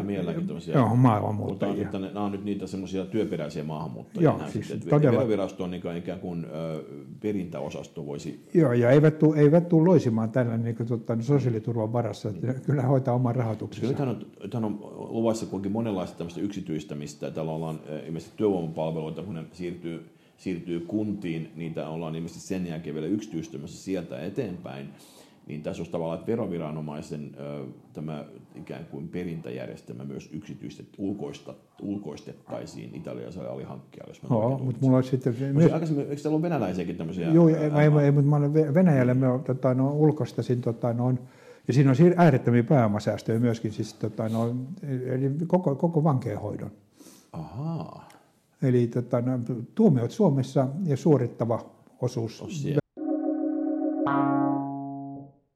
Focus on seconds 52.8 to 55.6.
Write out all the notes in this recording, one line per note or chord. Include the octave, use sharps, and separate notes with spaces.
C#4 D#4 F#4
C#3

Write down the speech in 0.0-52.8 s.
mielenkiintoisia. Joo, Puhutaan, maailmanmuuttajia. että ne, nämä on nyt niitä semmoisia työperäisiä maahanmuuttajia. Joo, siis sitten, että todella. Verovirasto on ikään ikään kuin ö, perintäosasto voisi... Joo, ja eivät tule, eivät tule loisimaan tällä niin kuin, tota, no, sosiaaliturvan varassa. Että kyllä he hoitaa oman rahoituksensa. Nythän on, nythän on luvassa kuitenkin monenlaista tämmöistä yksityistämistä. Täällä ollaan ilmeisesti työvoimapalveluita, kun ne siirtyy, siirtyy kuntiin, niitä ollaan ilmeisesti sen jälkeen vielä yksityistämässä sieltä eteenpäin. Niin tässä olisi tavallaan, että veroviranomaisen tämä ikään kuin perintäjärjestelmä myös yksityistet, ulkoista, ulkoistettaisiin italialaiselle alihankkijalle. jos oikein mutta mulla olisi sitten Myös... Aikaisemmin, eikö täällä ollut venäläisiäkin tämmöisiä? Joo, ei, ei, ei, mutta mä olen Ve- Venäjällä me on, tota, no, ulkoistasin, tota, no, ja siinä on äärettömiä pääomasäästöjä myöskin, siis tota, no, eli koko, koko vankeenhoidon. Ahaa. Eli tota, no, tuomiot Suomessa ja suorittava osuus On siellä.